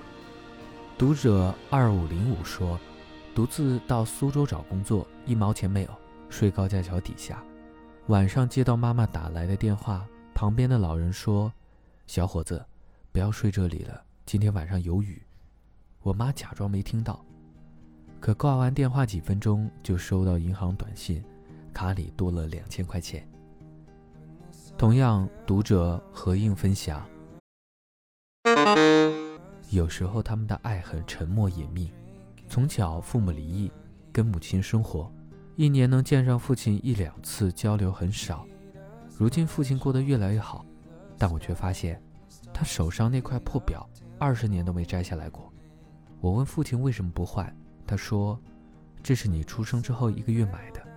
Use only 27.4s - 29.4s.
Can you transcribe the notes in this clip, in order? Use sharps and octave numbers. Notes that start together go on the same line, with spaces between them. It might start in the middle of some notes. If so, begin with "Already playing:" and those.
A#3
D3
G#3
D#3